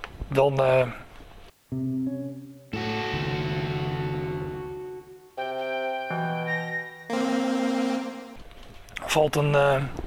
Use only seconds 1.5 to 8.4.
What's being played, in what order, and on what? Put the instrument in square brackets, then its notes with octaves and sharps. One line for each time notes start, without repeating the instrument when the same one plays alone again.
[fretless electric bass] C3
C#4
[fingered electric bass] A2 [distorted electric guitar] F#4 A4
[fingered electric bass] F1 C#2 D#3
[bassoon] C3 [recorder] G5
[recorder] G5
[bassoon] B2 [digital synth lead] E3
[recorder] A#6
[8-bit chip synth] A#3 C4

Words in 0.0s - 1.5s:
dan uh,